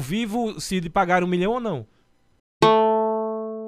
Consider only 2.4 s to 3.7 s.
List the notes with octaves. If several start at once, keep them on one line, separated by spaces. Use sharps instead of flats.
A3